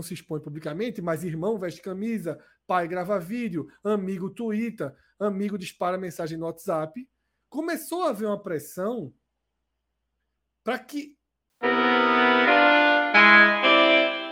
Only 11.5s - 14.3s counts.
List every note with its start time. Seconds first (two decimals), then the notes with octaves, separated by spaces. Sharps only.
11.64 C3 B3 E4 A#4
12.47 D4 F4
13.14 G#3 E4
13.64 C4 E4 G4 D5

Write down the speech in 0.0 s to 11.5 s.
se expõe publicamente, mas irmão veste camisa, pai grava vídeo, amigo twitta, amigo dispara mensagem no WhatsApp. Começou a haver uma pressão para que